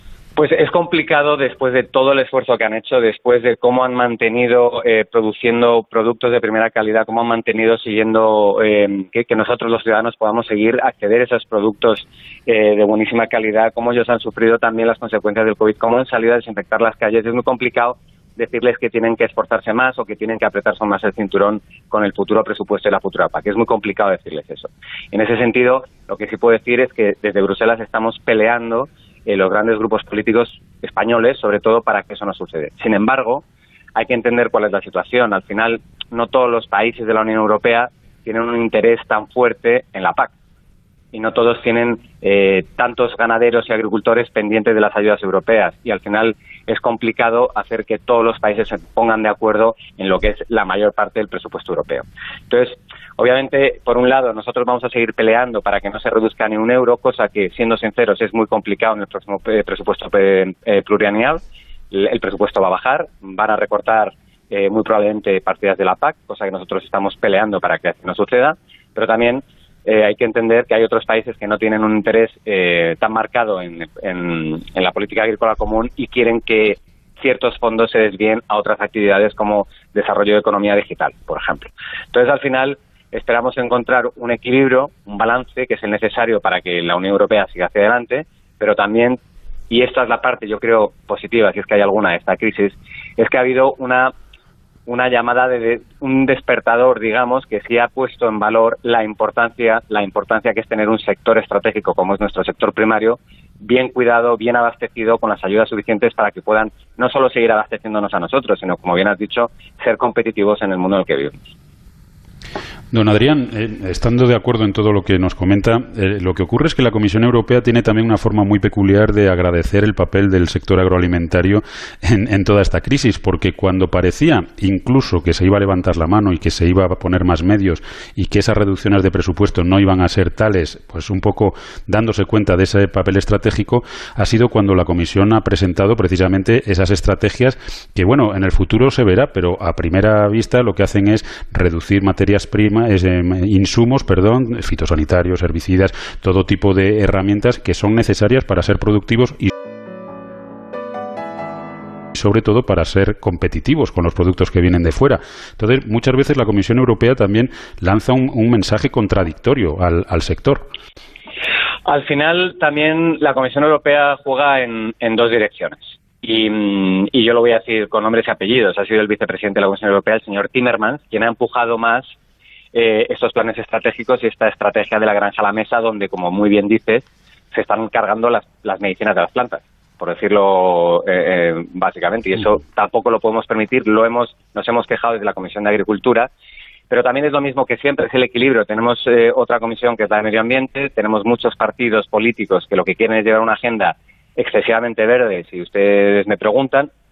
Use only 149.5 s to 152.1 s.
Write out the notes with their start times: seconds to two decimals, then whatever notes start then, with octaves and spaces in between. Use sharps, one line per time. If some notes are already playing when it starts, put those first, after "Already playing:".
Already playing: C#4 B4 D5
149.65 A2
149.86 F#3
150.08 A1
150.30 C#4
150.51 A2
150.73 B3 B4 D5
150.94 G#2 D5 F#5
151.16 E3 E5 G#5
151.38 G#1 E5 G#5
151.59 B3
151.81 G#2